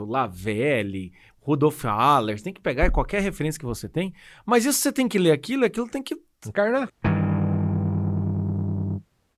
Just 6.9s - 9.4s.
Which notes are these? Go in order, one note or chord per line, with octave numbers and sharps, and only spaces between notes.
G2 D#3 E3